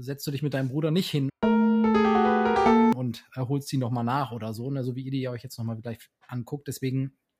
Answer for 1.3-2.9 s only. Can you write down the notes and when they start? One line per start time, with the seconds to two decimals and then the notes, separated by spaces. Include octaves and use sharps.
1.43 A3 A#4
1.84 A4
1.94 G#4
2.05 G4
2.15 F#4
2.25 B4
2.45 A#4
2.56 G4
2.66 A#3 A4